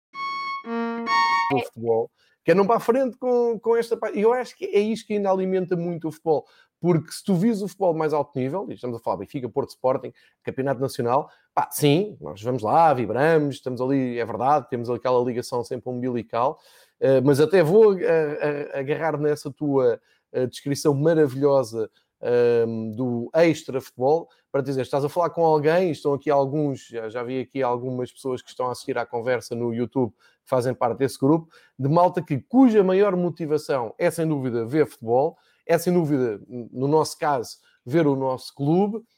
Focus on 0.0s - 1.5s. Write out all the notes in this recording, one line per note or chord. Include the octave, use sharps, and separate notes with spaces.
C#6
A#3
A#5 C#6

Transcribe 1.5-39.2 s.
do futebol que andam para a frente com, com esta. E eu acho que é isto que ainda alimenta muito o futebol. Porque se tu vis o futebol mais alto nível, e estamos a falar Benfica, Porto Sporting, Campeonato Nacional, pá, sim, nós vamos lá, vibramos, estamos ali, é verdade, temos aquela ligação sempre umbilical, uh, mas até vou agarrar nessa tua uh, descrição maravilhosa um, do extra futebol para dizer, estás a falar com alguém, estão aqui alguns, já, já vi aqui algumas pessoas que estão a assistir à conversa no YouTube que fazem parte desse grupo, de malta que, cuja maior motivação é sem dúvida ver futebol, é sem dúvida, no nosso caso, ver o nosso clube.